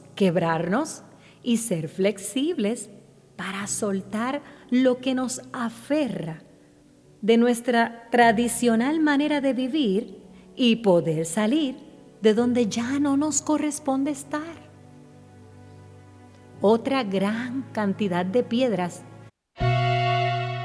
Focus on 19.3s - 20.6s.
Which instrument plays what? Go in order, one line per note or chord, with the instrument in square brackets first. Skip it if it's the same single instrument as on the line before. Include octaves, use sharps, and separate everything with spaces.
[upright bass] B2 [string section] F#4 E5 [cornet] F5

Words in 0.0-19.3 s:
quebrarnos y ser flexibles para soltar lo que nos aferra de nuestra tradicional manera de vivir y poder salir de donde ya no nos corresponde estar. Otra gran cantidad de piedras